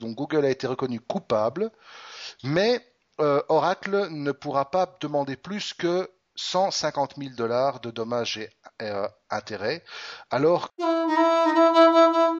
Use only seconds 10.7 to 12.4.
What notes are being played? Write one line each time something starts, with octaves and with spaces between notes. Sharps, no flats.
F4
E4
D#4
E4
D#4
E4
E4
E4
E4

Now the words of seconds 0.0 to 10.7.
donc Google a été reconnue coupable, mais euh, Oracle ne pourra pas demander plus que 150 000 dollars de dommages et euh, intérêts, alors